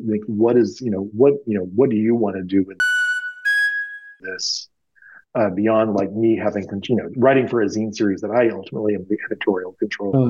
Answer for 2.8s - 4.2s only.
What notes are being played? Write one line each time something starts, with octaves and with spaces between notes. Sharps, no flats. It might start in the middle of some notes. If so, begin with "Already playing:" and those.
Already playing: F#6
G#6